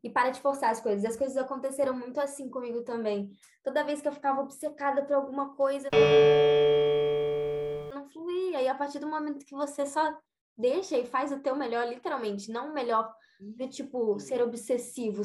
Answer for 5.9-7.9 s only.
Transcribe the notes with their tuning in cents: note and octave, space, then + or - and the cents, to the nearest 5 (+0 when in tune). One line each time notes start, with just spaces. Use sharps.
D3 +0 C#4 +30